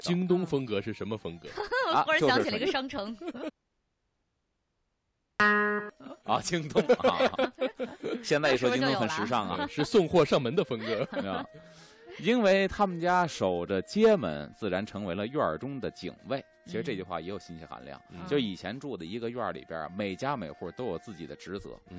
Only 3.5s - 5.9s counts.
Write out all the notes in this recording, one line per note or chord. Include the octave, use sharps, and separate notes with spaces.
G#3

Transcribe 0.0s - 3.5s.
京东风格是什么风格？啊 忽然想起了一个商城，